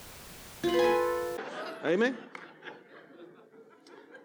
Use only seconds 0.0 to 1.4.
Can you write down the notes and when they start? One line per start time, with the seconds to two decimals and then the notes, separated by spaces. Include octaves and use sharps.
0.63 F4
0.69 B5
0.74 B4
0.79 G#5
0.84 A4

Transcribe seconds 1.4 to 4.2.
Amen?